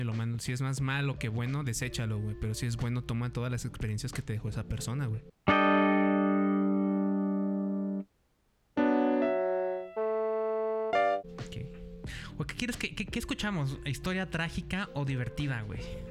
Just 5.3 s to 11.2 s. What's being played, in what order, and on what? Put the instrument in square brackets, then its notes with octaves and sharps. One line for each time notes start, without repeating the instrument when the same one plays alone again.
[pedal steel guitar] G3 D4 A4 D#5 G5
[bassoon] F#3 [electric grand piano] B3 D4
[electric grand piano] E5
[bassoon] A3
[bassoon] G2 [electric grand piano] D5 F5